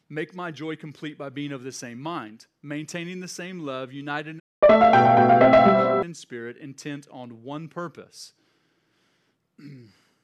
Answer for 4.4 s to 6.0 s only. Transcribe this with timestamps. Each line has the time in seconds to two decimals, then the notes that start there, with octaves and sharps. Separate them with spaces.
4.62 D5
4.69 A3 E5
4.81 F5
4.93 B2 G5
5.05 G5
5.17 B2 G5
5.29 F5
5.41 C4 E5
5.53 E5
5.65 G3